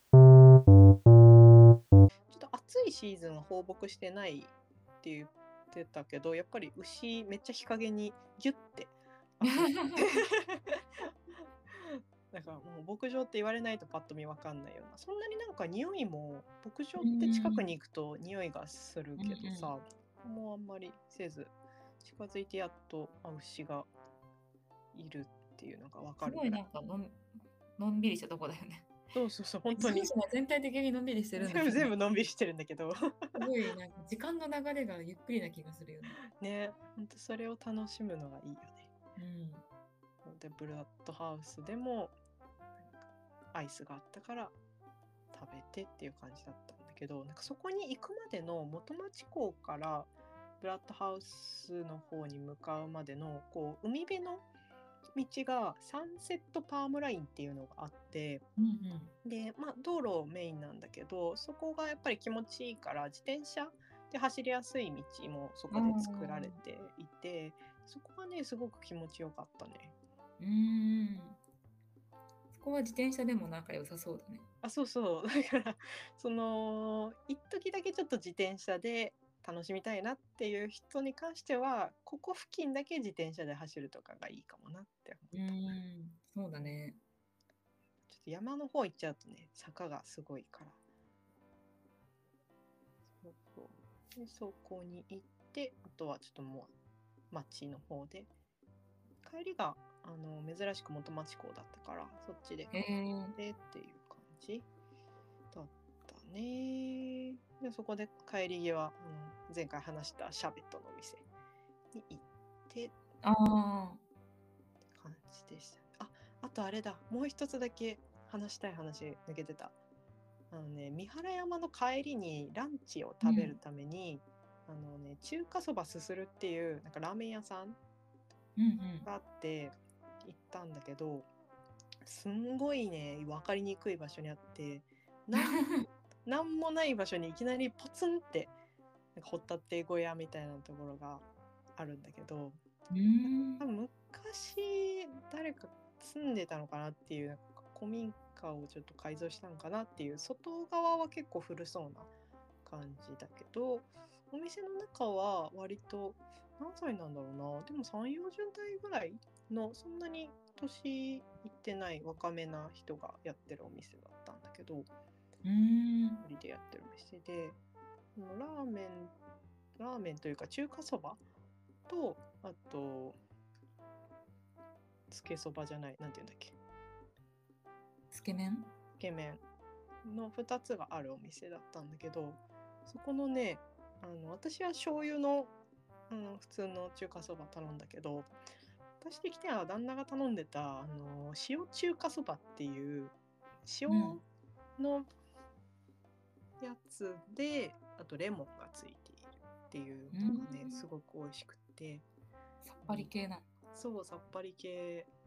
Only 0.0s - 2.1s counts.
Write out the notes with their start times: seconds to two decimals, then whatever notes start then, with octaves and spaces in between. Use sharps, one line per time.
0.13 C3
0.67 G2
1.06 A#2
1.92 G2